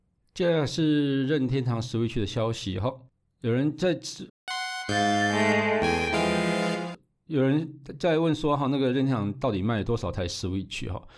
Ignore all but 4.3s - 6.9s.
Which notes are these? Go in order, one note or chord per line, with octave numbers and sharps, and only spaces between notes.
F#5 C6
G#2 F5 G6 A6
G#3 A3
E2 G5 G#5
E3 F3 G#3 F5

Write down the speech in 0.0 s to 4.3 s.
接下来是任天堂 Switch 的消息哈，有人在